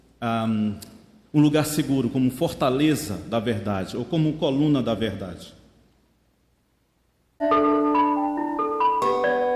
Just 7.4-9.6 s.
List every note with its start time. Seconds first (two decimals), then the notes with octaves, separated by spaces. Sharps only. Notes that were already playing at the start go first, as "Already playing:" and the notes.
Already playing: D4 E5
7.51 A4
7.73 A4
7.95 B5
8.16 G5
8.37 E4
8.59 A4
8.80 B5
9.02 B3 G4
9.24 D5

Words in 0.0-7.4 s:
um, um lugar seguro, como fortaleza da verdade, ou como coluna da verdade.